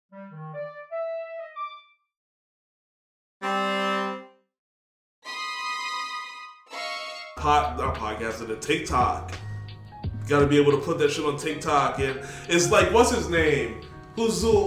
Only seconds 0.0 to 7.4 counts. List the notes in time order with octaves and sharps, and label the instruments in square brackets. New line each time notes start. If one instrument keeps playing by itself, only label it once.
[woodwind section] G3
D#3
D5
E5
D#5
D6
[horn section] G3 C4
[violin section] B5 C6 D#6 B6
D#5 F5 C#6 E6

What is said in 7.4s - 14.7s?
pod, not podcast, on the TikTok. Got to be able to put that shit on TikTok, and it's like, what's his name? Who's who?